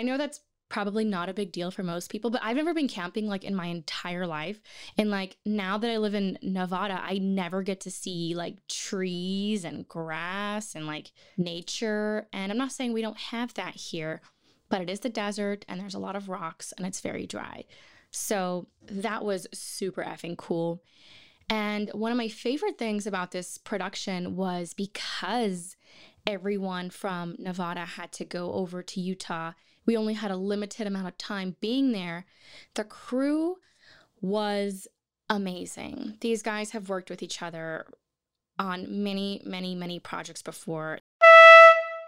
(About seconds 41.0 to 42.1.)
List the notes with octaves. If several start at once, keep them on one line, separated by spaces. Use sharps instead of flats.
E5